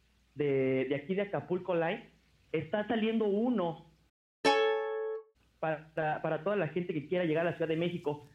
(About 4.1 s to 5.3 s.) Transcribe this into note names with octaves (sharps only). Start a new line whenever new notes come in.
A4 C#5 G#5